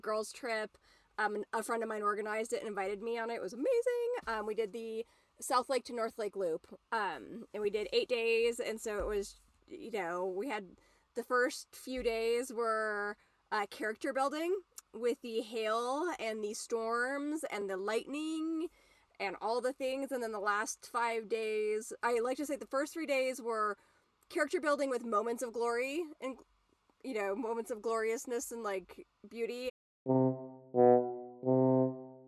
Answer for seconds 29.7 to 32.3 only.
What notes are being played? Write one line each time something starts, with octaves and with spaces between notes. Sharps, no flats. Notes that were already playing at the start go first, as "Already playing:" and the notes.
C3
B2
C3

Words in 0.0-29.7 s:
girls trip. Um, a friend of mine organized it and invited me on it. It was amazing. Um, we did the South Lake to North Lake loop, um, and we did eight days. And so it was, you know, we had the first few days were uh, character building with the hail and the storms and the lightning and all the things. And then the last five days, I like to say the first three days were character building with moments of glory and you know moments of gloriousness and like beauty.